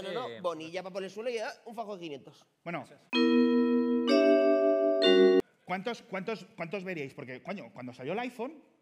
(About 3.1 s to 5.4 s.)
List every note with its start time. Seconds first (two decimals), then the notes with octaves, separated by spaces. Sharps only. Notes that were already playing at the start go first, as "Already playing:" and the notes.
3.13 B3 E4 A#4
4.08 D4 G4 C#5 E5
5.02 G3 C#4 F#4 A#4